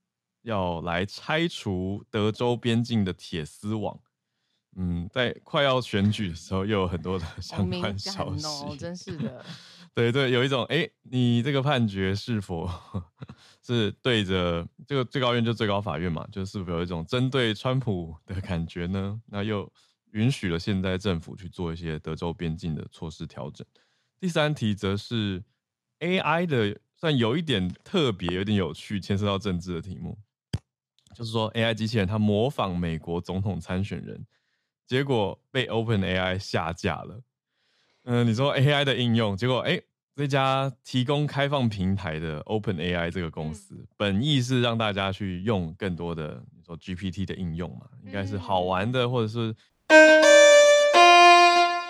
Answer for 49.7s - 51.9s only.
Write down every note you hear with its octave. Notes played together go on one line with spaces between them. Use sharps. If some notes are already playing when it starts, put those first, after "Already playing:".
D#4
D5
F4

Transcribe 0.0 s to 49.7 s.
要来拆除德州边境的铁丝网。嗯，在快要选举的时候，又有很多的 相关消息，哦，真是的。对对，有一种哎，你这个判决是否是对着这个最高院，就最高法院嘛，就是否有一种针对川普的感觉呢？那又允许了现在政府去做一些德州边境的措施调整。第三题则是 AI 的，算有一点特别，有点有趣，牵涉到政治的题目，就是说 AI 机器人它模仿美国总统参选人。结果被 OpenAI 下架了。嗯、呃，你说 AI 的应用，结果哎，这家提供开放平台的 OpenAI 这个公司，嗯、本意是让大家去用更多的你说 GPT 的应用嘛，应该是好玩的，或者是